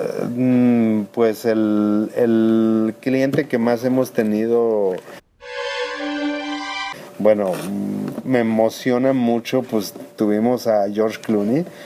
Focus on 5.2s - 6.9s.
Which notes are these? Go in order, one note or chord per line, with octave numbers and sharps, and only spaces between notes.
B4 C#5 A5 C6 G6 G#6
D4 G5
G5 B5 C6 D6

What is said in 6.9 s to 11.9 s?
bueno, mm, me emociona mucho, pues tuvimos a George Clooney,